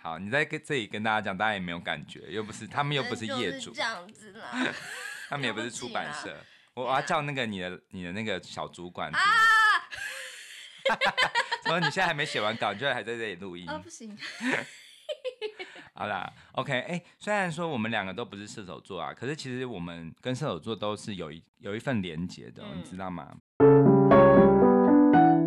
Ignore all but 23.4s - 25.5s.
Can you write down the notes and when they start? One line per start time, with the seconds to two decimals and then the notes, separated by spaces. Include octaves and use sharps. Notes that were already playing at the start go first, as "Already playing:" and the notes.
23.60 C#3 A4
23.86 G3
24.11 C#2 C#5
24.37 G3
24.62 B3
24.87 D4
25.13 E3 F#5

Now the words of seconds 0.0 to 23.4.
好，你在跟这里跟大家讲，大家也没有感觉，又不是他们又不是业主，这样子啦，他们也不是出版社，我我要叫那个你的你的那个小主管啊。所以你现在还没写完稿，你就还在这里录音？哦，不行。好啦，OK，哎、欸，虽然说我们两个都不是射手座啊，可是其实我们跟射手座都是有一有一份连结的、嗯，你知道吗？